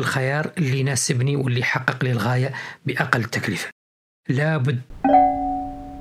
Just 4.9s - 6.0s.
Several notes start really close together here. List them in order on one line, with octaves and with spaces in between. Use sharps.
C#4 D5 F#5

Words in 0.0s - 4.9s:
الخيار اللي يناسبني واللي يحقق لي الغاية بأقل تكلفة. لابد